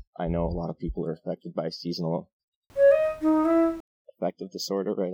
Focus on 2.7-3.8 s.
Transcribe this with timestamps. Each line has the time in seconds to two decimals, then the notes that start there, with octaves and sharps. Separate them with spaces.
2.77 C#5
2.91 D#5
3.22 D#4
3.45 E4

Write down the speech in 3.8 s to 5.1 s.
affective disorder, right?